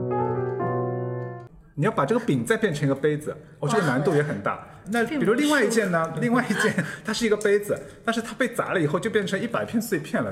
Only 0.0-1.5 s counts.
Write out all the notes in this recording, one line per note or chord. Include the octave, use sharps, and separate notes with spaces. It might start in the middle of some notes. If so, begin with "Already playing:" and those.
Already playing: B2 F#3
G#4
A4
G#4
G4
B2 F#3 F4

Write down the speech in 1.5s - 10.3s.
你要把这个饼再变成一个杯子，哦，这个难度也很大。那比如另外一件呢？另外一件它是一个杯子，但是它被砸了以后就变成一百片碎片了。